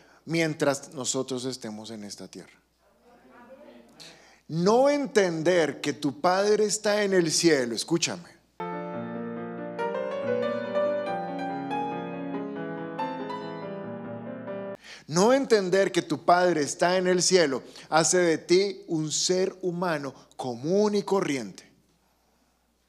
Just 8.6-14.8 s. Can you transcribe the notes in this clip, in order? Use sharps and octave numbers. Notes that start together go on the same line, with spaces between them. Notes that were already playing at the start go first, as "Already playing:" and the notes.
Already playing: F3 A4
D4
A#2
A#3
F3
D4
G3 A#4
C5
D4
C#5
A#2 B4
B3 D5
G3
D5
D4
F3 G5
C#4
G5
C#3
A#3 G#5
F3
C#4
G#3
E3
E3
C4 A5
G#3
B5
E3
G3
A#2
A#2
C4
G3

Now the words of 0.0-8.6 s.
mientras nosotros estemos en esta tierra. No entender que tu Padre está en el cielo, escúchame,